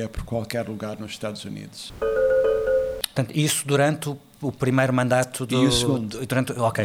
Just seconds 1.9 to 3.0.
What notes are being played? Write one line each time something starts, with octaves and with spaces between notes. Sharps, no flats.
A4 C#5
C5
C5
A4 C#5
C5